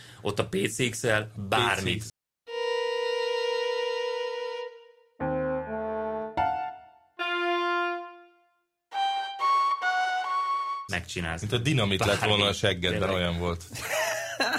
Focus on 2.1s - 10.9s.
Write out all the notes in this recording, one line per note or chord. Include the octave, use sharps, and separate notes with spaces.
A#4 B4
D#2 C4
A3
F5 F#5 A5
F4
G5
C#6
F#5
C#6